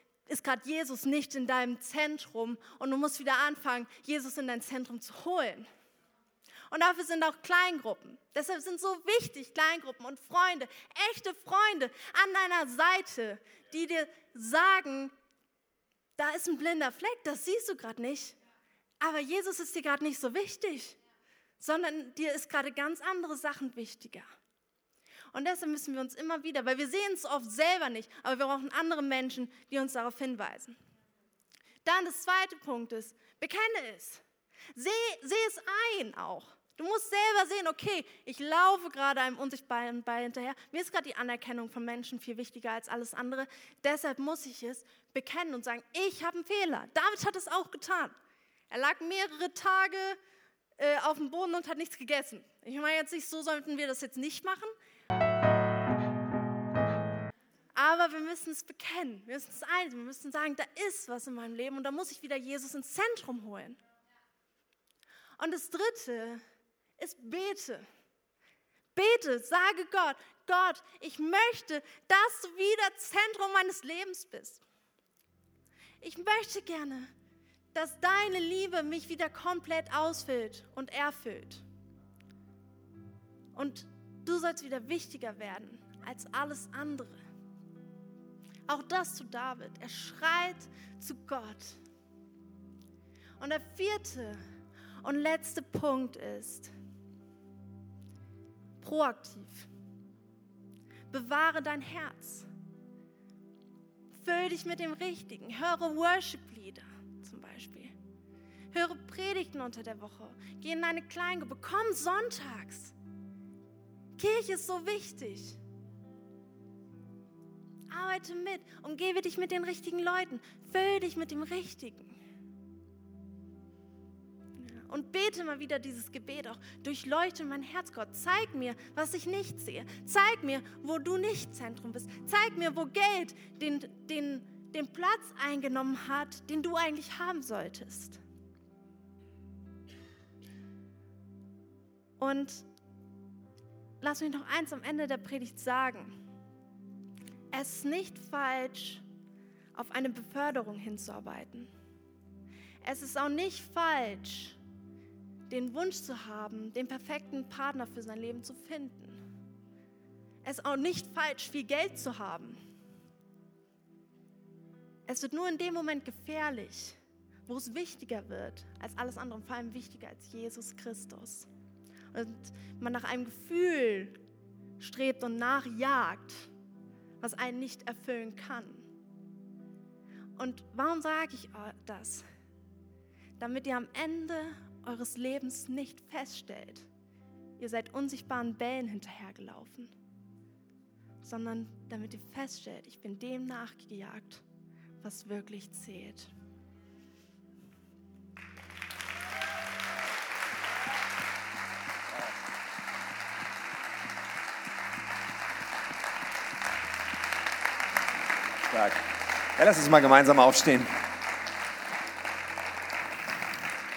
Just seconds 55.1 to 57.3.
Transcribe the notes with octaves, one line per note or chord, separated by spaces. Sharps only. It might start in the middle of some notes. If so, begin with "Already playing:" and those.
Already playing: A2 F#3 F#5
E5
A2 F#3 D#5
B2 G#3
B2 G#3
A2 E3 G#3 D#5